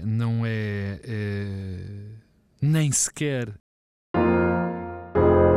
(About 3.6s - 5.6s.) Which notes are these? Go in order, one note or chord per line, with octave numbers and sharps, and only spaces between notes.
F2 F3 A#3 F4
F1 F2 F3 C4 G#4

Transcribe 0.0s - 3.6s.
não é, é nem sequer